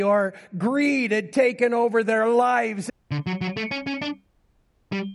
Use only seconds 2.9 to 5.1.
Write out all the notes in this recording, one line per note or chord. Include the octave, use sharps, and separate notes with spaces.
D3
F#3
F#3
A3
C#4
C#4
D4
G3